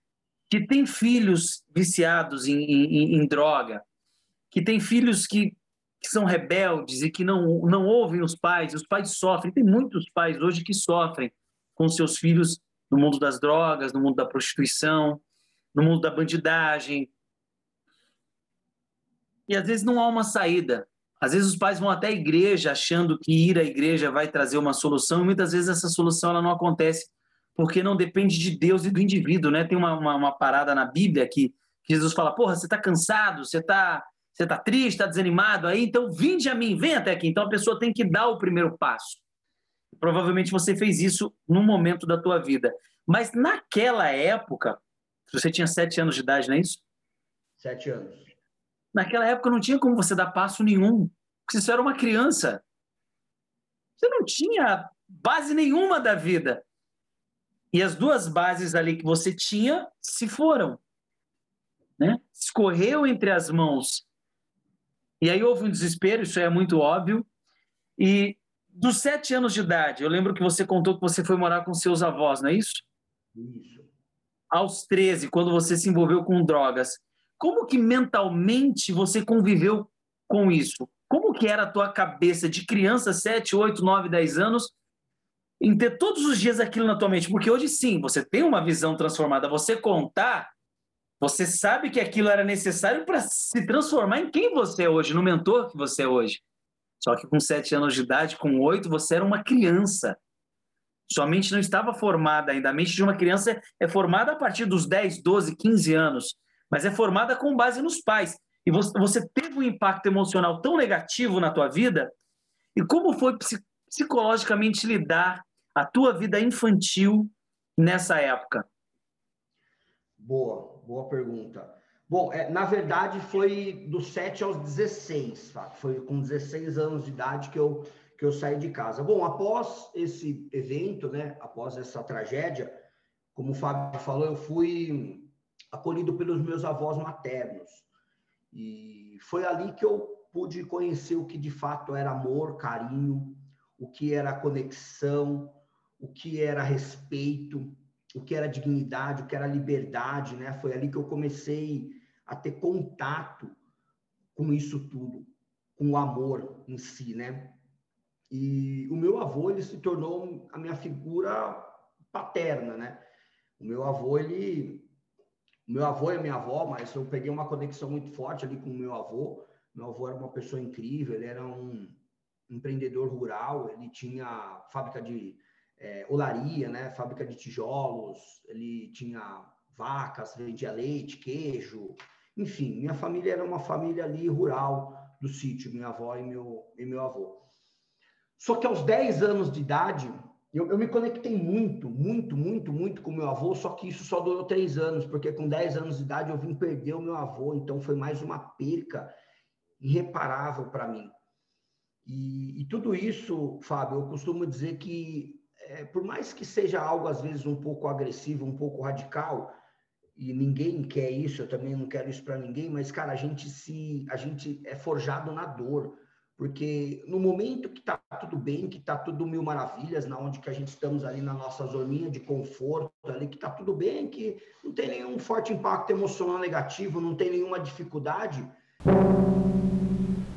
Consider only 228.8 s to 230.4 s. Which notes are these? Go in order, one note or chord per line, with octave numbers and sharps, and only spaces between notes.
D#2 C3 F#3 G3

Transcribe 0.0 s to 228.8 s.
que tem filhos viciados em, em, em droga, que tem filhos que, que são rebeldes e que não, não ouvem os pais, os pais sofrem. Tem muitos pais hoje que sofrem com seus filhos no mundo das drogas, no mundo da prostituição, no mundo da bandidagem. E às vezes não há uma saída. Às vezes os pais vão até a igreja achando que ir à igreja vai trazer uma solução, e muitas vezes essa solução ela não acontece porque não depende de Deus e do indivíduo, né? Tem uma, uma, uma parada na Bíblia que, que Jesus fala: porra, você está cansado, você está você está triste, está desanimado aí, então vinde a mim, vem até aqui. Então a pessoa tem que dar o primeiro passo. Provavelmente você fez isso num momento da tua vida. Mas naquela época, você tinha sete anos de idade, não é isso? Sete anos. Naquela época não tinha como você dar passo nenhum, porque você era uma criança. Você não tinha base nenhuma da vida. E as duas bases ali que você tinha se foram. Né? Escorreu entre as mãos. E aí houve um desespero, isso é muito óbvio. E dos sete anos de idade, eu lembro que você contou que você foi morar com seus avós, não é isso? Isso. Aos 13, quando você se envolveu com drogas, como que mentalmente você conviveu com isso? Como que era a tua cabeça de criança, 7, 8, 9, 10 anos, em ter todos os dias aquilo na tua mente? Porque hoje sim, você tem uma visão transformada. Você contar, você sabe que aquilo era necessário para se transformar em quem você é hoje, no mentor que você é hoje. Só que com 7 anos de idade, com 8, você era uma criança. Sua mente não estava formada ainda. A mente de uma criança é formada a partir dos 10, 12, 15 anos, mas é formada com base nos pais. E você teve um impacto emocional tão negativo na tua vida, e como foi psicologicamente lidar a tua vida infantil nessa época? Boa, boa pergunta. Bom, é, na verdade foi dos 7 aos 16, tá? foi com 16 anos de idade que eu, que eu saí de casa. Bom, após esse evento, né, após essa tragédia, como o Fábio falou, eu fui acolhido pelos meus avós maternos. E foi ali que eu pude conhecer o que de fato era amor, carinho, o que era conexão, o que era respeito, o que era dignidade, o que era liberdade, né? Foi ali que eu comecei a ter contato com isso tudo, com o amor em si, né? E o meu avô, ele se tornou a minha figura paterna, né? O meu avô, ele... O meu avô e a minha avó, mas eu peguei uma conexão muito forte ali com o meu avô. Meu avô era uma pessoa incrível, ele era um empreendedor rural, ele tinha fábrica de é, olaria, né? Fábrica de tijolos, ele tinha vacas, vendia leite, queijo, enfim, minha família era uma família ali rural do sítio, minha avó e meu, e meu avô. Só que aos 10 anos de idade, eu, eu, me conectei muito, muito, muito, muito com meu avô, só que isso só durou três anos, porque com 10 anos de idade eu vim perder o meu avô, então foi mais uma perca irreparável para mim. E, e, tudo isso, Fábio, eu costumo dizer que é, por mais que seja algo às vezes um pouco agressivo, um pouco radical, e ninguém quer isso, eu também não quero isso para ninguém, mas cara, a gente se a gente é forjado na dor, porque no momento que tá tudo bem, que tá tudo mil maravilhas, na onde que a gente estamos ali na nossa zoninha de conforto, ali que tá tudo bem, que não tem nenhum forte impacto emocional negativo, não tem nenhuma dificuldade,